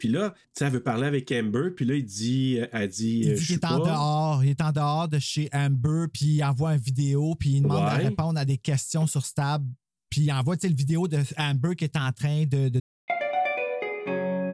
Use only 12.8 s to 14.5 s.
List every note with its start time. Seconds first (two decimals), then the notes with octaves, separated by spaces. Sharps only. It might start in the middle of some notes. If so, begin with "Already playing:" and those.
13.10 F5
13.21 D5
13.33 F#5
13.45 D5
13.57 B4
13.82 G#4
14.06 F#2 C#3 F#3 C#4